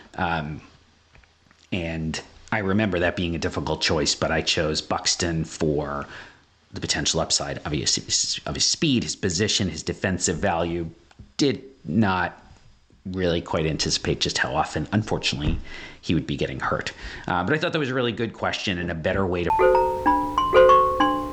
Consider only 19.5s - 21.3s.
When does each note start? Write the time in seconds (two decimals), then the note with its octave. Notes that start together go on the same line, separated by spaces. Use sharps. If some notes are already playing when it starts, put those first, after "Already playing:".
Already playing: A5
19.59 F#4 A4 C5
19.75 A#5
20.06 D4 B5
20.38 C6
20.53 F#4 A4 C5 C6
20.69 C#6
21.00 D4 C6